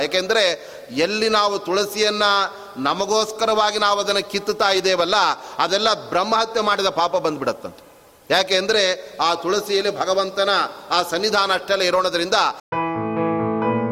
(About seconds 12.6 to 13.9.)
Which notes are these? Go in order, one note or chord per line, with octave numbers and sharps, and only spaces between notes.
E3 B4
A2
E3
A2
A#2 B4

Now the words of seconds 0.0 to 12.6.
ಏಕೆಂದರೆ ಎಲ್ಲಿ ನಾವು ತುಳಸಿಯನ್ನು ನಮಗೋಸ್ಕರವಾಗಿ ನಾವು ಅದನ್ನು ಕಿತ್ತುತ್ತಾ ಇದ್ದೇವಲ್ಲ, ಅದೆಲ್ಲ ಬ್ರಹ್ಮಹತ್ಯೆ ಮಾಡಿದ ಪಾಪ ಬಂದ್ಬಿಡತ್ತಂತೆ. ಯಾಕೆ ಅಂದರೆ ಆ ತುಳಸಿಯಲ್ಲಿ ಭಗವಂತನ ಆ ಸನ್ನಿಧಾನ ಅಷ್ಟೆಲ್ಲ ಇರೋಣದ್ರಿಂದ